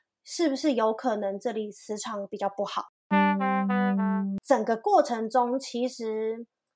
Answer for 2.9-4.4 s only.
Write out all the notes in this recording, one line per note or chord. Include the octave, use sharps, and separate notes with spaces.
G3 D4
C4
B3
A3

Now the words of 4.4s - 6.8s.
整个过程中，其实。